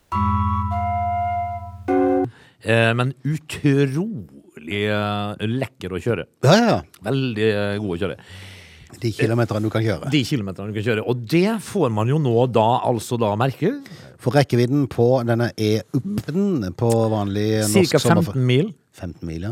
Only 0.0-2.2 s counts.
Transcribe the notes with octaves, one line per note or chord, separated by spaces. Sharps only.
F2 G#2 G#3 B5 C#6 E6
F5
C#4 F#4 C5 F#5